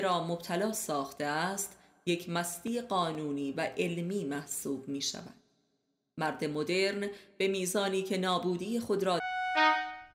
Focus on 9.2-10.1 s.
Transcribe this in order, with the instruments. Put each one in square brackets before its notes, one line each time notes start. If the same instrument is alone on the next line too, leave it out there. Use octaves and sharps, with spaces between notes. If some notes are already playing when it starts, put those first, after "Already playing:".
Already playing: [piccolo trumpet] F#5
[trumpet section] D#4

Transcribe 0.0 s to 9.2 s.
را مبتلا ساخته است یک مستی قانونی و علمی محسوب می شود مرد مدرن به میزانی که نابودی خود را